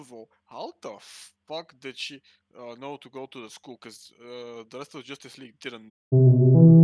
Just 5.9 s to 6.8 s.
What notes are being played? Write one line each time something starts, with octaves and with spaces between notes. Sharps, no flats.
C3
B2
C3
E3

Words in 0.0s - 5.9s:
of all, how the fuck did she uh, know to go to the school? Because uh, the rest of Justice League didn't